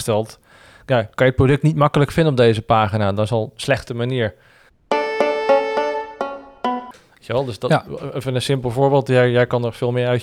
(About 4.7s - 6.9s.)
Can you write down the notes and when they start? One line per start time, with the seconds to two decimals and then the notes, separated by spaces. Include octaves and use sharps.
4.91 D4 A4
5.20 D4
5.49 C#4
5.77 D4
6.21 C#4
6.64 B3